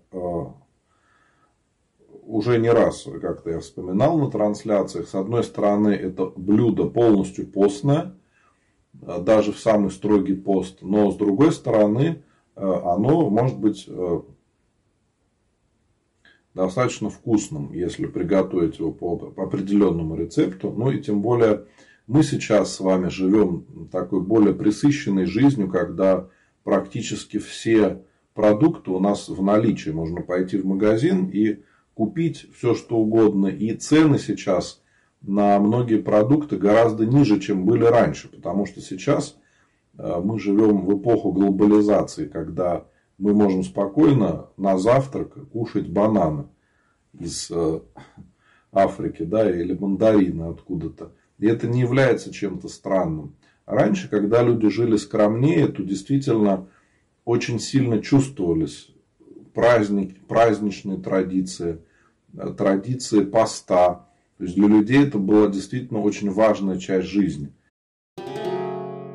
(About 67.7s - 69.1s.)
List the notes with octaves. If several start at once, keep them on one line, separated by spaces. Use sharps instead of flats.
G3
C#3
A3
F#3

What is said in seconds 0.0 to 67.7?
Э, уже не раз как-то я вспоминал на трансляциях. С одной стороны, это блюдо полностью постное, даже в самый строгий пост. Но с другой стороны, оно может быть достаточно вкусным, если приготовить его по определенному рецепту. Ну и тем более мы сейчас с вами живем такой более присыщенной жизнью, когда практически все продукты у нас в наличии. Можно пойти в магазин и купить все, что угодно. И цены сейчас на многие продукты гораздо ниже, чем были раньше. Потому что сейчас э, мы живем в эпоху глобализации, когда мы можем спокойно на завтрак кушать бананы из э, Африки да, или мандарины откуда-то. И это не является чем-то странным. Раньше, когда люди жили скромнее, то действительно очень сильно чувствовались праздники, праздничные традиции, э, традиции поста, то есть для людей это была действительно очень важная часть жизни.